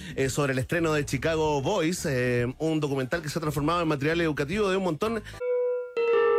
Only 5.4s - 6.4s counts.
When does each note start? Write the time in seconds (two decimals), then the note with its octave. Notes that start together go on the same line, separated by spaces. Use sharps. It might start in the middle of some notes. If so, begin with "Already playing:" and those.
Already playing: B4
5.97 A#4
6.08 A#4
6.13 G#4